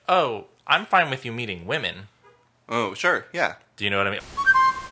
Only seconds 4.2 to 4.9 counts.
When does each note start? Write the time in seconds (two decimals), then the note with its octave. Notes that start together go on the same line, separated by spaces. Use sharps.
4.38 C#6
4.46 G6
4.54 C6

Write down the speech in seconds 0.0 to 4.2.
oh, I'm fine with you meeting women. Oh, sure, yeah, Do you know what I mean?